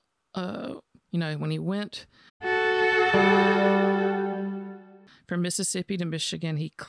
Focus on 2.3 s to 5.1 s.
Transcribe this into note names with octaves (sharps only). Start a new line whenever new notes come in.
F#4 A4
G3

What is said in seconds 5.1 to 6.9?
from Mississippi to Michigan, he